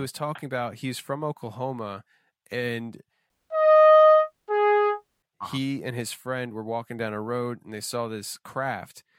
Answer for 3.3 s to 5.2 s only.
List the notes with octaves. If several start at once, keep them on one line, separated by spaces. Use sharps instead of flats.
D#5
G#4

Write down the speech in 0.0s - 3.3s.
was talking about he's from Oklahoma, and